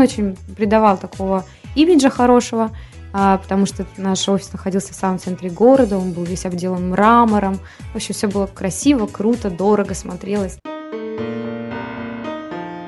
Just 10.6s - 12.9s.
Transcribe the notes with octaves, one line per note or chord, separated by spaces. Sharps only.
D#4
A3
A#2
A#2
C2
A#2
D#4
F3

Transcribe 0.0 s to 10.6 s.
очень придавал такого имиджа хорошего, а, потому что наш офис находился в самом центре города, он был весь обделан мрамором. В общем, все было красиво, круто, дорого смотрелось,